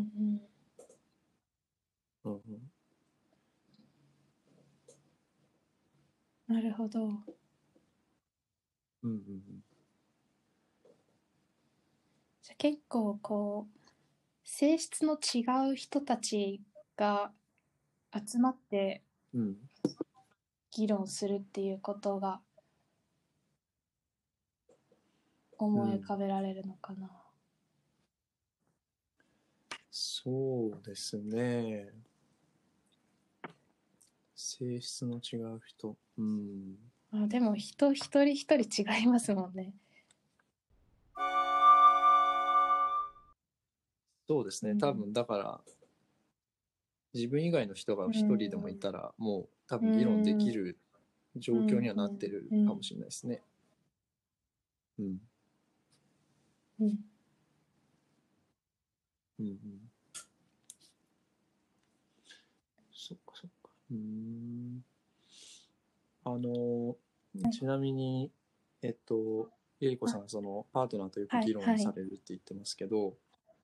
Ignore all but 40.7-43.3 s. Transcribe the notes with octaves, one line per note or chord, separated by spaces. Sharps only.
C#3 F4 F#5 D6